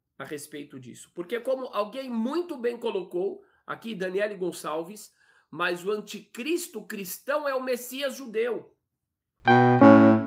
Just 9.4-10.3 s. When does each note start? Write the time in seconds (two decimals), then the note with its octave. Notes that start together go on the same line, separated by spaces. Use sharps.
9.48 B2 G5
9.81 A2 C#4